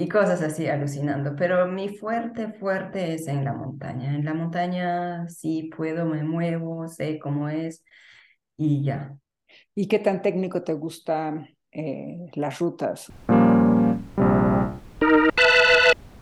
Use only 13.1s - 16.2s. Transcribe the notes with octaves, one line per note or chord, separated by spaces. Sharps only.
A#2 F3 G3 A#3 C#4
A#1 C3 G3
D#4 A#4
B4 E5 A5 F#6